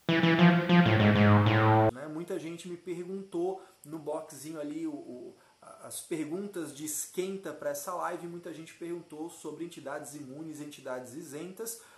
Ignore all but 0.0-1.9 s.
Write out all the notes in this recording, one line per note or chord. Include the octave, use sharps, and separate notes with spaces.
E3
E3
F3
F3
A2
G#2
G#2
A2